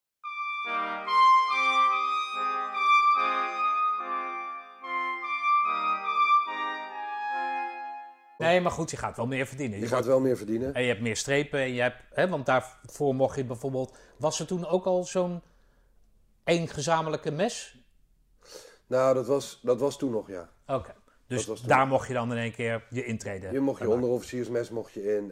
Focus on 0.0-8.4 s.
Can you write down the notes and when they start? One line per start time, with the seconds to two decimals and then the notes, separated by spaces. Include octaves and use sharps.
0.24 D6
0.66 G3 A#3 D#4 G4
1.07 C6
1.49 C4 G4 D6
1.91 D#6
2.32 G#3 C4 G4
2.73 D6
3.14 G#3 C4 F4 D#6
3.97 G#3 C4 F4 D6
4.80 C4 F4 C6
5.22 D6
5.63 G3 A#3 D#4 G4 D#6
6.04 D6
6.46 G#3 C4 D#4 G4 A#5
6.88 G#5
7.30 C4 F4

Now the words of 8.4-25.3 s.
Nee, maar goed, je gaat wel meer verdienen. Je gaat wel meer verdienen. En je hebt meer strepen en je hebt, hè, want daarvoor mocht je bijvoorbeeld, was er toen ook al zo'n één gezamenlijke mes? Nou, dat was, dat was toen nog, ja. Oké, dus Dat toen. daar mocht je dan in één keer je intreden. Je mocht je onderofficiersmes mocht je in.